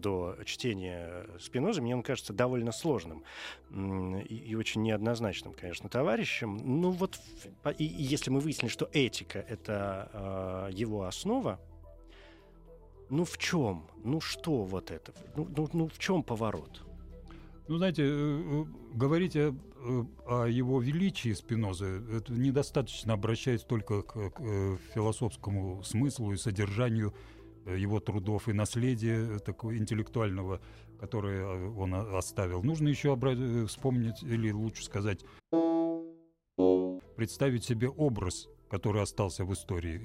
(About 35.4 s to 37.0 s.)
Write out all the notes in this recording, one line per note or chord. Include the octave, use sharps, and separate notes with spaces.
E3
F#2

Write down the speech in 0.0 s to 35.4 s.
до чтения Спинозы, мне он кажется довольно сложным и, и очень неоднозначным, конечно, товарищем. Ну вот, и, и если мы выяснили, что этика— это э, его основа, ну в чем? Ну что вот это? Ну, ну, ну в чем поворот? Ну, знаете, э, э, говорить о, э, о его величии Спинозы это недостаточно обращаясь только к, к, философскому смыслу и содержанию его трудов и наследия такого интеллектуального, которое он оставил. Нужно еще вспомнить, или лучше сказать,